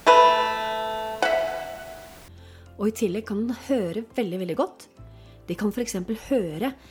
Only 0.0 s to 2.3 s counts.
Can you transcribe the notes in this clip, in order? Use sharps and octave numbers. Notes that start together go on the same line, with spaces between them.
A3 B4
E5 F#5